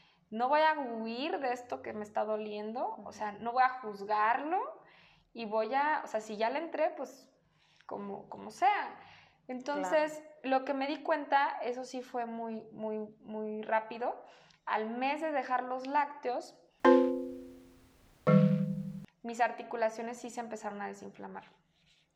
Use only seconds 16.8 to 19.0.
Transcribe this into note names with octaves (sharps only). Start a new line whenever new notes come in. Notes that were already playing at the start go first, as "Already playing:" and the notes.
C4 F4 B4 C5
D#3 F#3 G3